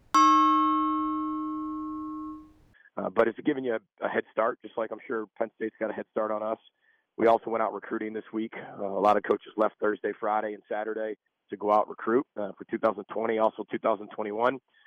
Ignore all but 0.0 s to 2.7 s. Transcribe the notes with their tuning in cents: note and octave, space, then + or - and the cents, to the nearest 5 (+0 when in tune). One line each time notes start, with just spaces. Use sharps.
D#4 -15 C#6 -35 E6 +0